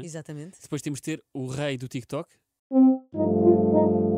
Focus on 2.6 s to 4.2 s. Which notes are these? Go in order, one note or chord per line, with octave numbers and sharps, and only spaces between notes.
C4
G2 F3 A3 D#4
F4
D#4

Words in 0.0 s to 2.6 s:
Exatamente. Depois temos de ter o rei do TikTok,